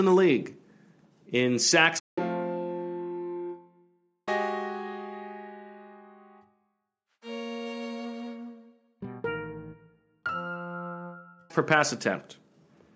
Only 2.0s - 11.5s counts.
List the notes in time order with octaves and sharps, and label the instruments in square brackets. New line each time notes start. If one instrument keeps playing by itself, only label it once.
[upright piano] F3 A3 C4 F4
[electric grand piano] G#3 F#4 G4 D#5 G#5 A#6
[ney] A#3 [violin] A#4 C#5
[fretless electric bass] B2 G3
[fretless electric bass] A1 D#3 [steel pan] A#4
[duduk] F3 [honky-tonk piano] E6 F6